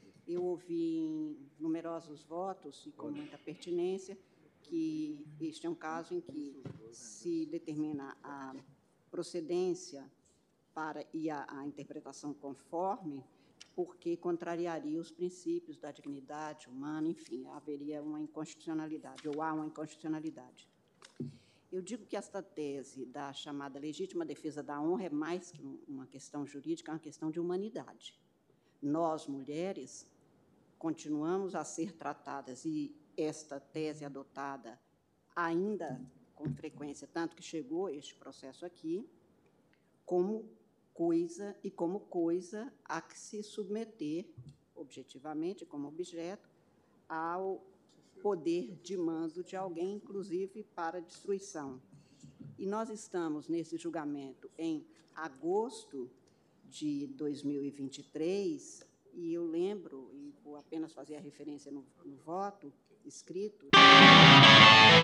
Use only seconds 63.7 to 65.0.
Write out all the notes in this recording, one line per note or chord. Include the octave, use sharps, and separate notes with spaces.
C#4 G4
E2 G3
C#3
E4 C#5
A2 A5
E3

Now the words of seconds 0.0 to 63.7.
Eu ouvi em numerosos votos, e com muita pertinência, que este é um caso em que se determina a procedência para e a, a interpretação conforme, porque contrariaria os princípios da dignidade humana, enfim, haveria uma inconstitucionalidade, ou há uma inconstitucionalidade. Eu digo que esta tese da chamada legítima defesa da honra é mais que um- uma questão jurídica, é uma questão de humanidade. Nós, mulheres, continuamos a ser tratadas, e esta tese adotada ainda com frequência, tanto que chegou este processo aqui, como coisa e como coisa a que se submeter objetivamente, como objeto, ao poder de mando de alguém, inclusive para destruição. E nós estamos nesse julgamento em agosto de 2023, e eu lembro, e vou apenas fazer a referência no, no voto escrito,